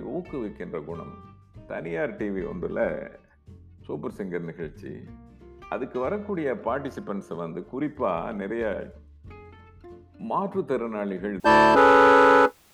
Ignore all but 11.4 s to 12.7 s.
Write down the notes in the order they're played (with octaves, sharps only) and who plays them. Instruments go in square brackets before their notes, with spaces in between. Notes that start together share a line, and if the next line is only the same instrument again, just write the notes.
[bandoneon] D2 A3 E4 D5 A5 G6
C#4 G#4 A4 B4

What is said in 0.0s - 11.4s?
ஊக்குவிக்கின்ற குணம். தனியார் டிவி ஒன்றில் சூப்பர் சிங்கர் நிகழ்ச்சி. அதுக்கு வரக்கூடிய பார்ட்டிசிபென்ட்ஸை வந்து குறிப்பாக நிறைய மாற்றுத்திறனாளிகள்